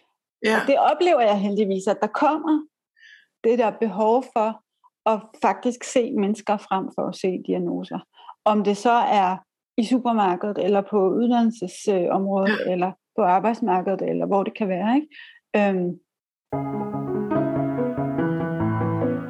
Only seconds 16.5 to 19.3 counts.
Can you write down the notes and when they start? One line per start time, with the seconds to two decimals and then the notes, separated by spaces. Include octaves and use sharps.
16.52 C#3 G#4
16.73 G#3
16.80 G#4
16.93 C#3
17.07 F#4
17.14 G#3
17.31 D#4
17.35 C#3 E4
17.56 C#3
17.78 B3
17.97 C#3
18.18 E3
18.40 E3
18.60 A2
18.81 E3
19.01 B3 C#4